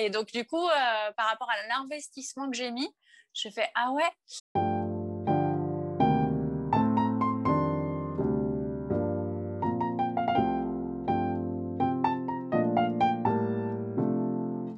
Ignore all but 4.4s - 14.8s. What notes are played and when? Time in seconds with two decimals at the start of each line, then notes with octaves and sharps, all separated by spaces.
4.55 G2 F3 A3 G5
5.27 G2 D3 F3 G5
6.00 D2 C3 D#3 G3 A#3 G5
6.72 A2 A3 C4 A5
6.97 A#5
7.21 C6
7.45 F2 D#3 G3 D4 C6
8.18 D2 C3 G3 D4
8.90 G2 F3 A#3 D4
9.62 A#2 F3 C4 A#5
9.81 A#5
9.99 G5
10.17 F5
10.28 F5
10.35 C2 C3 F3 A3 C4 G5
11.07 G2 F3 A3 C4 G5
11.80 C3 F3 C4 G5
12.04 A5
12.28 A#5
12.52 A#2 F3 A3 D4 D#5
12.77 F5
13.01 G5
13.25 A2 G3 A#3 A5
13.97 C3 F3 A3 D4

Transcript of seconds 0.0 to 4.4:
Et donc, du coup, euh, par rapport à l'investissement que j'ai mis, j'ai fait ah ouais.